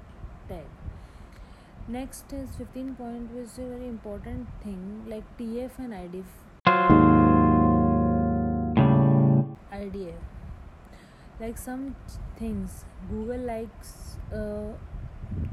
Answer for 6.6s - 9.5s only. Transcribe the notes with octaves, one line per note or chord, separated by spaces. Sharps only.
F#3 F4 C5
D#2 G#2
A2 C#3 G3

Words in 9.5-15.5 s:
idf like some things google likes uh,